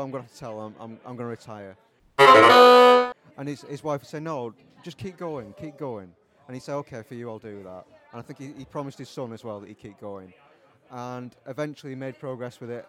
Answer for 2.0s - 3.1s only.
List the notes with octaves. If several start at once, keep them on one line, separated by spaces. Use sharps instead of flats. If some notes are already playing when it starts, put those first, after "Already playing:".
C#3
C4
A2
A#2
B3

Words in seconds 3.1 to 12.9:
And his, his wife would say, "No, just keep going, keep going." And he said, "Okay, for you, I'll do that." And I think he, he promised his son as well that he'd keep going. And eventually, he made progress with it.